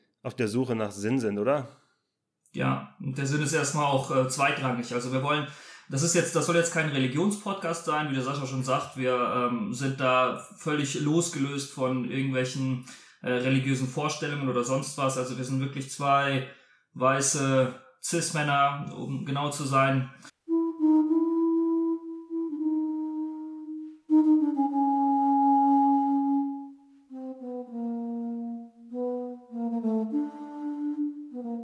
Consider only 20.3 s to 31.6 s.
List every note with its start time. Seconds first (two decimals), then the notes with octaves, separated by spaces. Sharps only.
20.49 E4
20.79 D#4
21.08 E4
22.30 E4
22.50 D4
22.59 D#4
24.10 D#4
24.25 D#4
24.40 D4
24.55 C#4
24.70 C#4
27.11 C4
27.40 B3
27.67 B3
27.70 A#3
28.91 B3
29.51 A#3
29.71 A#3
29.81 A3
30.12 D4
31.32 B3
31.43 A#3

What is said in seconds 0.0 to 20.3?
auf der Suche nach Sinn sind, oder? Ja, und der Sinn ist erstmal auch äh, zweitrangig. Also wir wollen, das ist jetzt, das soll jetzt kein Religionspodcast sein, wie der Sascha schon sagt. Wir ähm, sind da völlig losgelöst von irgendwelchen äh, religiösen Vorstellungen oder sonst was. Also wir sind wirklich zwei weiße Cis-Männer, um genau zu sein,